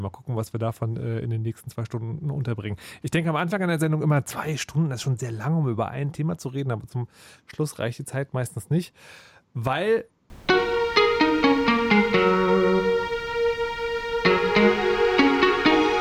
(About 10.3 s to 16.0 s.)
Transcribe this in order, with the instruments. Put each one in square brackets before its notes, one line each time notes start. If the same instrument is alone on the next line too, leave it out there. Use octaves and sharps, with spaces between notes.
[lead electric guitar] F#4 [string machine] A#4
[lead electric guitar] G#4
D#4
C#4
A#3
G#3
F#3
[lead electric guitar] F#3 [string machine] G#4
[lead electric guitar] G#3 [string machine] F#4
[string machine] G#4
[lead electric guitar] C#4 [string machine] A#4
[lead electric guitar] F#4
[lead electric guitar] D#4 [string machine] G#5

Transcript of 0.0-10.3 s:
Mal gucken, was wir davon äh, in den nächsten zwei Stunden unterbringen. Ich denke am Anfang an der Sendung immer zwei Stunden, das ist schon sehr lang, um über ein Thema zu reden, aber zum Schluss reicht die Zeit meistens nicht. Weil